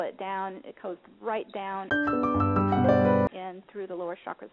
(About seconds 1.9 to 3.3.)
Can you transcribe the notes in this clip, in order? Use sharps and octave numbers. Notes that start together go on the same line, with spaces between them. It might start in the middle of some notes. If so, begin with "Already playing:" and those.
D4 G6
E6
B3
D6
G2
E6
G3 E6
F#5
B2
C5
D5
G3
B4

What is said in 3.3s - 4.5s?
in through the lower chakras